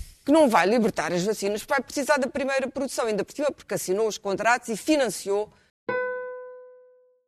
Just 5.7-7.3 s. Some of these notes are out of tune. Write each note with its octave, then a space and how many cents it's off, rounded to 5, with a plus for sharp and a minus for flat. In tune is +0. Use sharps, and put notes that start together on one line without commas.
B4 +30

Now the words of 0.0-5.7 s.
que não vai libertar as vacinas, vai precisar da primeira produção, ainda por cima, porque assinou os contratos e financiou